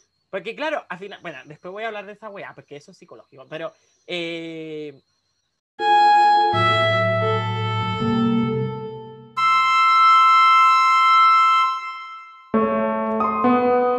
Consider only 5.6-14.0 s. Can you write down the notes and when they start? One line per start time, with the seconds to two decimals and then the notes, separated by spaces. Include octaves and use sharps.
5.80 F4 A4 G#5
6.53 A2 F#3 E5
7.21 A4
8.00 C3 G3 A#3
9.37 C6 E6
12.54 A3 C#5
13.20 C6 D#6
13.44 B3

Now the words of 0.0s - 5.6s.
Porque claro, al final, bueno, después voy a hablar de esa weá, porque eso es psicológico, pero eh,